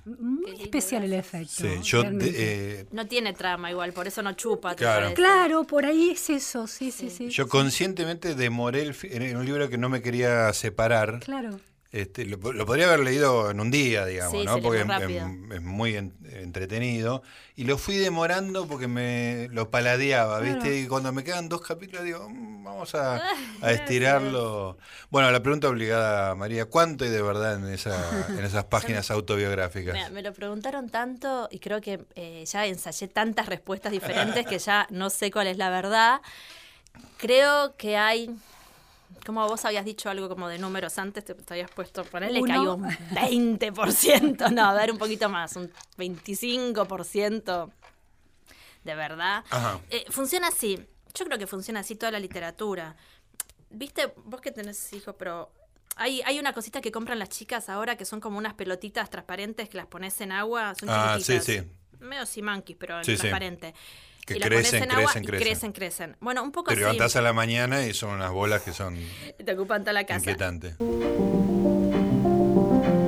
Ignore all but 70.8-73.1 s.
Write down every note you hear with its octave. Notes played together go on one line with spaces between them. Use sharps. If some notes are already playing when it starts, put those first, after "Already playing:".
Already playing: A#3
F4
D4
G3
G3
F4
D4
D4
G3
C3
F4
D4
G3
C4
F3